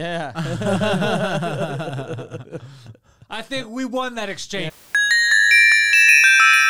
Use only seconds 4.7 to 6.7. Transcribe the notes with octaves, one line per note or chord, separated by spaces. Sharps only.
G#6
A#6
A6
D7
A6
E7
D#7
G6
E6
D#7